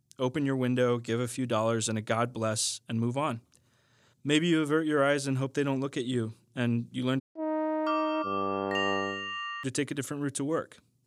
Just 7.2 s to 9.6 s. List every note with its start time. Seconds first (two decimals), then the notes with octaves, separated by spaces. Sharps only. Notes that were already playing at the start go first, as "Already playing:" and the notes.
7.38 D#4
7.87 D6 F6
8.25 G2
8.71 A#6 F7